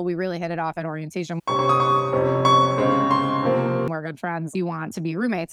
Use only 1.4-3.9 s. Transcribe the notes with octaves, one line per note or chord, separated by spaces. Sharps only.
C3 G3 C#4 C#6
C#6
D#6
C#6
F2 C3 G3 C#4
C#6
C#3 G#3 C4
C6
C3 F3 A#3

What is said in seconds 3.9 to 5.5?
We're good friends. You want to be roommates?